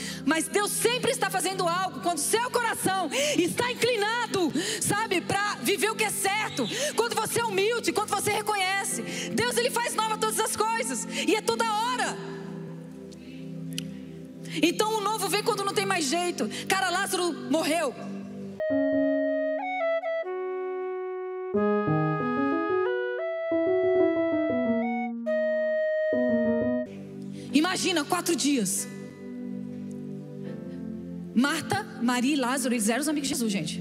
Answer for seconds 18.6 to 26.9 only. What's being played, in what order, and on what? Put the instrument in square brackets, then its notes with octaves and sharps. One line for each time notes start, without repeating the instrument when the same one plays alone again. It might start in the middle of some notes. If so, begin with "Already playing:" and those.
Already playing: [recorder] D#5
[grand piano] C#4
C#4
[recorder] G#5
F#5
E5
F#5
E5
F#4
[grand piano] G#3 [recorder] G#4
[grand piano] D#3
B3
C#4
E4
F#4
[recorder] B4
E5
[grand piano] E4
F#4
F#4
F#4
E4
E4
D#4
B3
A#3
[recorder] F#5
D#5
[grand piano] B3
A#3
A#3
B3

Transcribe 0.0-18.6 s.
Mas Deus sempre está fazendo algo quando seu coração está inclinado, sabe, para viver o que é certo. Quando você é humilde, quando você reconhece. Deus ele faz nova todas as coisas e é toda hora. Então o novo vem quando não tem mais jeito. Cara, Lázaro morreu.